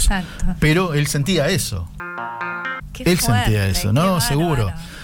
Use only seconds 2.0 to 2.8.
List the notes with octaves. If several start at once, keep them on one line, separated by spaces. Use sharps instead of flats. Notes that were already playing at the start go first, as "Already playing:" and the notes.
Already playing: F3
A#2
F3
C4